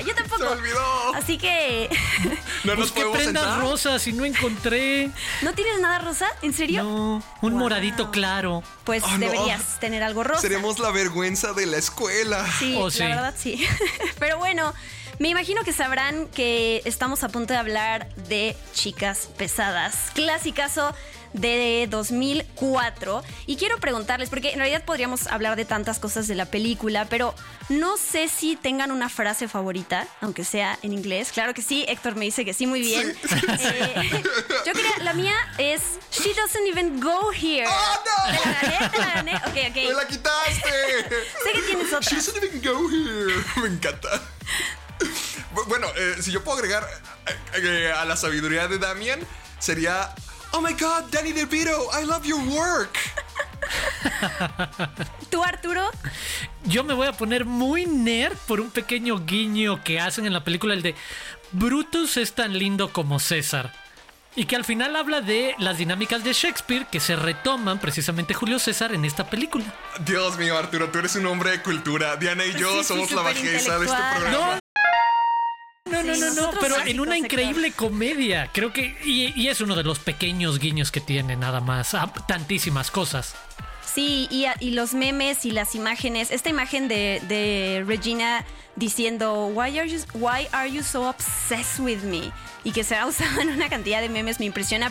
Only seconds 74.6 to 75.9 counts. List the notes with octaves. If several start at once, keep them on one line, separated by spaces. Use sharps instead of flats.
G#5
F5
A#5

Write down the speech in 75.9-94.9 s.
No, no, no, Sí, no, no, pero en una increíble comedia. Creo que. Y, y es uno de los pequeños guiños que tiene, nada más. a tantísimas cosas. Sí, y, a- y los memes y las imágenes. Esta imagen de, de Regina diciendo, why are, you, why are you so obsessed with me? Y que se ha usado en una cantidad de memes me impresiona.